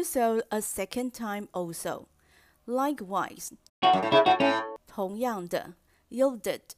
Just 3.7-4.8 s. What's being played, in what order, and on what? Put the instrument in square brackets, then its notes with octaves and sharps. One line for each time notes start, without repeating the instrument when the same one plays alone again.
[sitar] A2 [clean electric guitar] F#4
[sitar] F#2
A2
[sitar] C#3 [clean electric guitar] E4
[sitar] A2 [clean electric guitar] F#4
[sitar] A2 [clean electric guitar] C#4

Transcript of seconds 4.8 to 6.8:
同样的，yielded